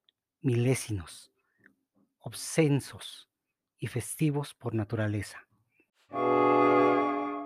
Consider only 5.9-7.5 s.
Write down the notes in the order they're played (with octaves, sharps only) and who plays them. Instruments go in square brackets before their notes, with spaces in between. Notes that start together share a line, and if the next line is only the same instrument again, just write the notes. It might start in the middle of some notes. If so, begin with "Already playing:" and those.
[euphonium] B2 [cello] D4 G#4 [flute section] E5 F5 C#6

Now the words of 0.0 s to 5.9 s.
milésinos, obscensos y festivos por naturaleza.